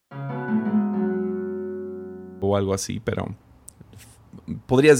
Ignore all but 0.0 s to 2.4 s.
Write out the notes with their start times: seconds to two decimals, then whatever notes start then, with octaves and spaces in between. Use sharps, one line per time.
0.11 C#3 C#4
0.29 B2 B3
0.48 A2 A3
0.65 G#2 G#3
0.93 F#2 F#3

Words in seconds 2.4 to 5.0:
o algo así, pero podrías